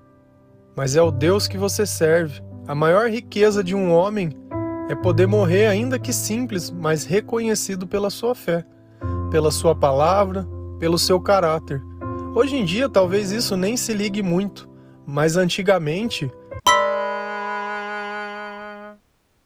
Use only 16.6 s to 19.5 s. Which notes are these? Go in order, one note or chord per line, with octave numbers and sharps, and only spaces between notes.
G#3 A#4 D5 B5 C6 E6 B6